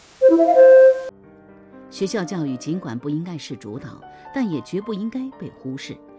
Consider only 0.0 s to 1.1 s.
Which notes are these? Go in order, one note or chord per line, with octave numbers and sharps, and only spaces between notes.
C5
E4
E5
F5
C5